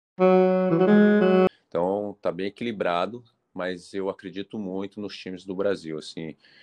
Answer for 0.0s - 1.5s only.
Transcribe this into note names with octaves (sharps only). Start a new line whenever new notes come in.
F#3
E3
F#3
G#3
F#3